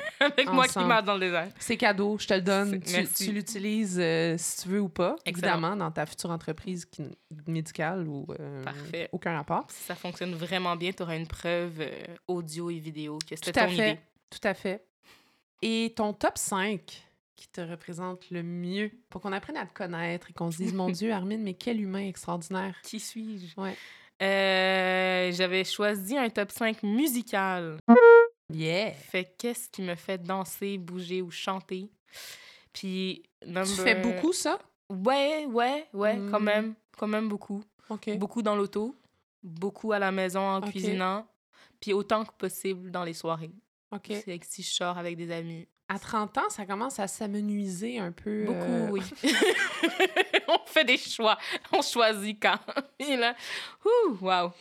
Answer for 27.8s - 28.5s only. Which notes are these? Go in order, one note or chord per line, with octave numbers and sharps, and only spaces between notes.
A#3
B4
A#4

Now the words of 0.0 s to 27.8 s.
Avec moi qui marche dans le désert. C'est cadeau, je te le donne. Tu, l'utilises euh, si tu veux ou pas, Excellent. évidemment, dans ta future entreprise qui- médicale ou euh, Parfait. aucun rapport. Si ça fonctionne vraiment bien, tu auras une preuve euh, audio et vidéo que c'était Tout à ton fait. idée. Tout à fait. Et ton top 5 qui te représente le mieux pour qu'on apprenne à te connaître et qu'on se dise, mon Dieu, Armine, mais quel humain extraordinaire. Qui suis-je? Ouais. Euh, J'avais choisi un top 5 musical.